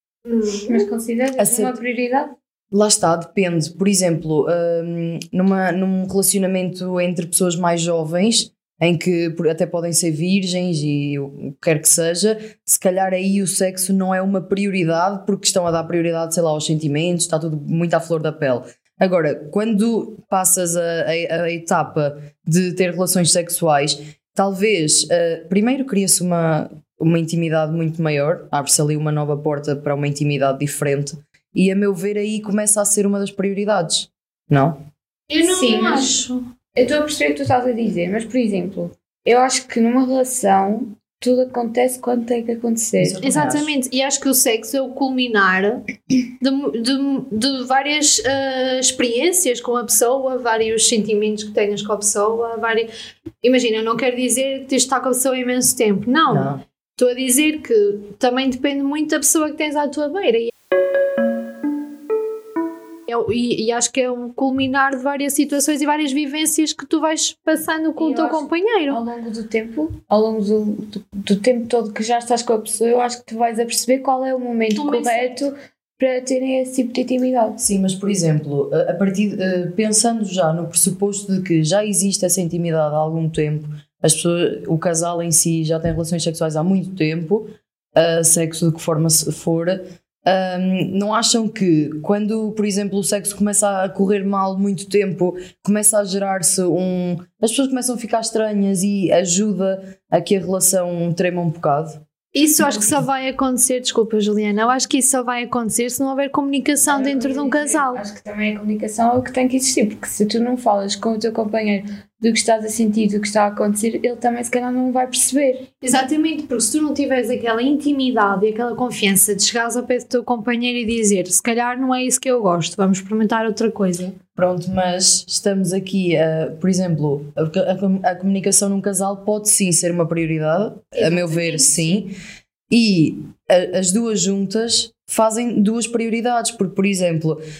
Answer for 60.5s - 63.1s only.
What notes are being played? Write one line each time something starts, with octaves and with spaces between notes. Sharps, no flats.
F#4 C#5
C#5
A#3 C#5
D4
A4
E4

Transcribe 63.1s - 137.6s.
é, e, e, acho que é um culminar de várias situações e várias vivências que tu vais passando com e o teu companheiro. Ao longo do tempo, ao longo do, do, do, tempo todo que já estás com a pessoa, eu acho que tu vais a perceber qual é o momento correto para terem esse tipo de intimidade. Sim, mas por exemplo, a partir pensando já no pressuposto de que já existe essa intimidade há algum tempo, as pessoas, o casal em si já tem relações sexuais há muito tempo uh, sexo de que forma for, um, não acham que quando, por exemplo, o sexo começa a correr mal muito tempo, começa a gerar-se um. as pessoas começam a ficar estranhas e ajuda a que a relação trema um bocado? Isso acho que só vai acontecer, desculpa Juliana, eu acho que isso só vai acontecer se não houver comunicação dentro de um casal. Acho que também a comunicação é o que tem que existir, porque se tu não falas com o teu companheiro do que estás a sentir, do que está a acontecer, ele também se calhar não vai perceber. Exatamente, porque se tu não tiveres aquela intimidade e aquela confiança de chegares ao pé do teu companheiro e dizer se calhar não é isso que eu gosto, vamos experimentar outra coisa. Pronto, mas estamos aqui, uh, por exemplo, a, a, a, comunicação num casal pode sim ser uma prioridade, Exatamente. a meu ver, sim. E a, as duas juntas fazem duas prioridades, porque, por exemplo,